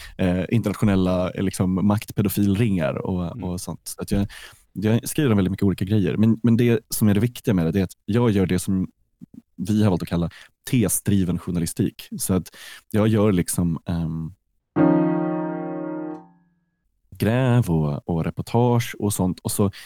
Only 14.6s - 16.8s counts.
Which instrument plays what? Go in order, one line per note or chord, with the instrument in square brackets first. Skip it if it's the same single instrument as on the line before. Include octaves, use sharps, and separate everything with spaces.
[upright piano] D#3 F3 C#4 D#4